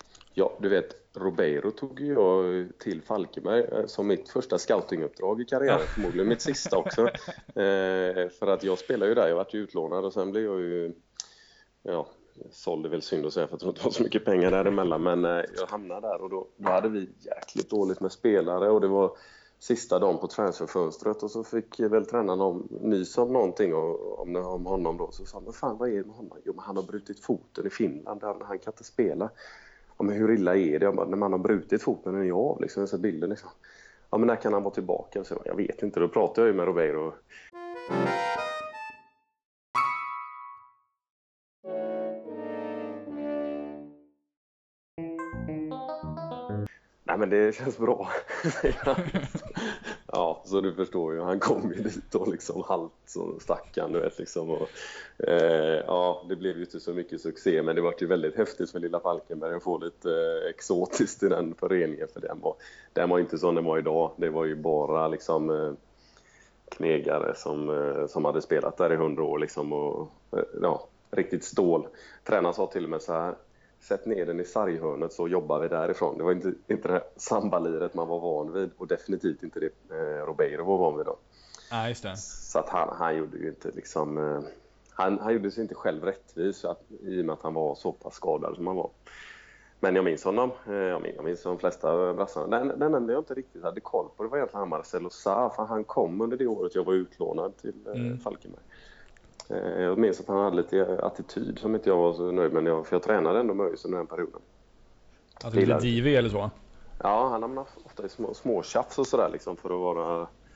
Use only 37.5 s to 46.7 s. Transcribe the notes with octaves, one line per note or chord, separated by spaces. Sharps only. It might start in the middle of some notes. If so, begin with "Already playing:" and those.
F4
B4
C3 F3 G3 C#4 F4 A4
A#4 B4 F5 G5 A#5
D#5 D#6
A5
B5 C#6 D#6 E6 C#7
E3 A3 D#4 F#4 C#5
G#2 A#3 D4 D#4 A4 A#4
D2 D4
E3
C5
A#1
D#3
C4
D#4
D#2
E4
B3
G#2